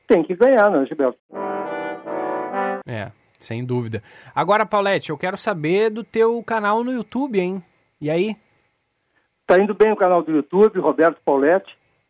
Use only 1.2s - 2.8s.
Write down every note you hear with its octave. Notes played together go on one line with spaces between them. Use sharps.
A2 D#3 G3 B3
C3 D#3 E3 G3 B3 D4
A2 D#3 E3 F#3 B3 D4
G3 B3 C4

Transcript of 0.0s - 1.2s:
Tem que ganhar, né, Gilberto?